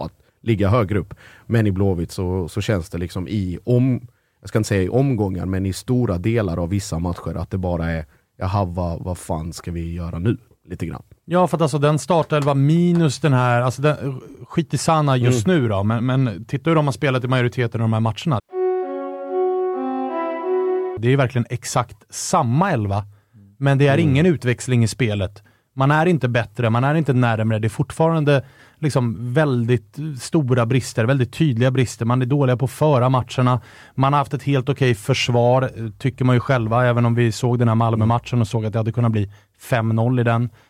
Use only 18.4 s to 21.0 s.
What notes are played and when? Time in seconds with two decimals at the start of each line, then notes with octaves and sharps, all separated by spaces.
18.51 F#4
18.85 C#4
19.29 F#4
19.74 C4
20.12 E4
20.42 F#4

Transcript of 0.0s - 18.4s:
Att ligga högre upp. Men i Blåvitt så, så känns det liksom i om, jag ska inte säga i omgångar, men i stora delar av vissa matcher att det bara är jaha, vad, vad fan ska vi göra nu? Lite grann. Ja, för att alltså den startelva minus den här, alltså den, skit i Sana just mm. nu då, men, men titta hur de har spelat i majoriteten av de här matcherna.